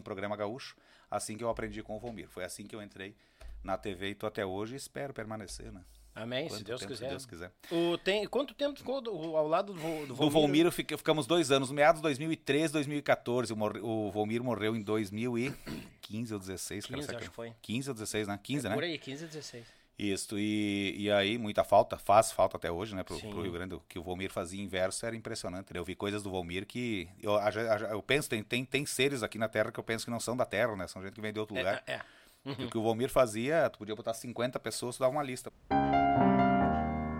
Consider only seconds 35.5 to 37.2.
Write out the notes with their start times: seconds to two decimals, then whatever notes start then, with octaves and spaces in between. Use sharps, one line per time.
35.71 C#2 G5
35.93 F5
36.16 C3 G3
36.39 F5
36.61 D#2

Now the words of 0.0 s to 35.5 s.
um programa gaúcho. Assim que eu aprendi com o Volmir. Foi assim que eu entrei na TV e tô até hoje e espero permanecer, né? Amém, se Deus tempo, quiser. Se Deus quiser. O, tem, quanto tempo ficou do- ao lado do, do Do Volmir eu fiquei- ficamos dois anos, no meados de 2013, 2014. O, morre- o Volmir morreu em 2015 ou 16. cara, 15, será acho que foi. 15 ou 16, né? 15, né? Por aí, 15 a 16. Isso, e, e aí muita falta, faz falta até hoje, né, pro, pro Rio Grande, o que o Volmir fazia em verso era impressionante, né? eu vi coisas do Volmir que, eu, eu penso, tem, tem, tem seres aqui na Terra que eu penso que não são da Terra, né, são gente que vem de outro lugar, É, é. e o que o Volmir fazia, tu podia botar 50 pessoas, tu dava uma lista